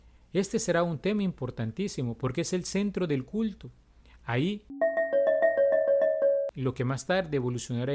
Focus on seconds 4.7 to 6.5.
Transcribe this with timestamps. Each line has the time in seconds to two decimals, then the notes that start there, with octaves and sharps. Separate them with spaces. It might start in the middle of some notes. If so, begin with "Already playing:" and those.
Already playing: C#4
4.81 E5
4.97 E5
5.13 C#5
5.27 D#5
5.42 E5
5.57 C#5
5.72 D#5
5.88 C#5
6.02 D#5
6.22 C#5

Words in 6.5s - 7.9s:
lo que más tarde evolucionará